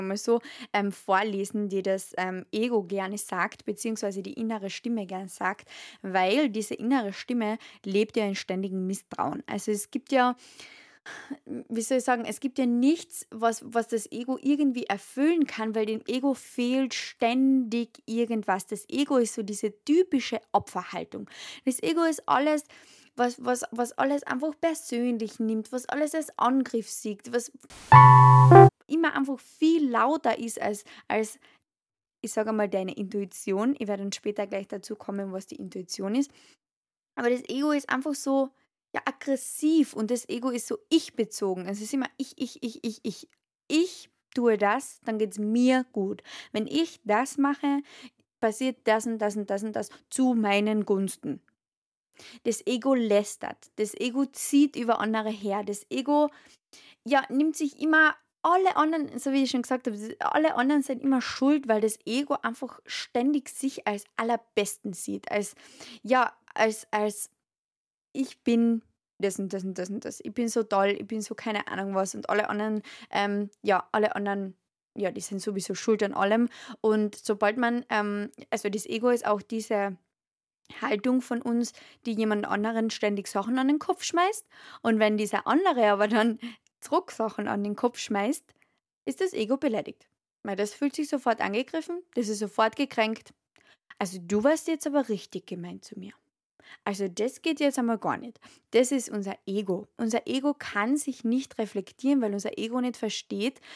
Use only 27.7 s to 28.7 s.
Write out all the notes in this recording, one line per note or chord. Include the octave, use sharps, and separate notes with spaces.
C3 A5 B5 C#6
F4 G4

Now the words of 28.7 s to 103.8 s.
immer einfach viel lauter ist als, als ich sage mal, deine Intuition. Ich werde dann später gleich dazu kommen, was die Intuition ist. Aber das Ego ist einfach so ja, aggressiv und das Ego ist so ich-bezogen. Es ist immer ich, ich, ich, ich, ich. Ich tue das, dann geht es mir gut. Wenn ich das mache, passiert das und das und das und das zu meinen Gunsten. Das Ego lästert, das Ego zieht über andere her, das Ego ja, nimmt sich immer alle anderen, so wie ich schon gesagt habe, alle anderen sind immer schuld, weil das Ego einfach ständig sich als allerbesten sieht, als ja, als als ich bin das und das und das und das. Ich bin so toll, ich bin so keine Ahnung was und alle anderen, ähm, ja, alle anderen, ja, die sind sowieso schuld an allem. Und sobald man, ähm, also das Ego ist auch diese Haltung von uns, die jemand anderen ständig Sachen an den Kopf schmeißt. Und wenn dieser andere aber dann zurück Sachen an den Kopf schmeißt, ist das Ego beleidigt. Weil das fühlt sich sofort angegriffen, das ist sofort gekränkt. Also du warst jetzt aber richtig gemeint zu mir. Also das geht jetzt einmal gar nicht. Das ist unser Ego. Unser Ego kann sich nicht reflektieren, weil unser Ego nicht versteht,